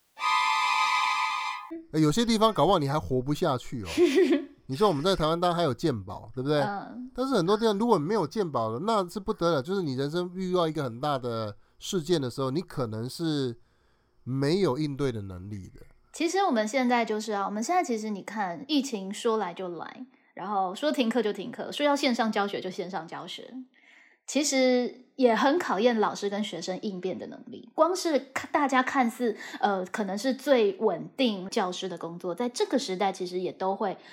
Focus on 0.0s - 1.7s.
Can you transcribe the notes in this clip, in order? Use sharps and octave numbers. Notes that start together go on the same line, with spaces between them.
G#5 A5 B5 C6 D6 D#6